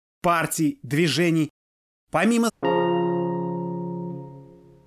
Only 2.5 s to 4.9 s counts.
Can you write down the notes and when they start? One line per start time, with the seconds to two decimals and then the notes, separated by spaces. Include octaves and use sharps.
2.63 C#3 F3 A#5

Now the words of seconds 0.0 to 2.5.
партий, движений, помимо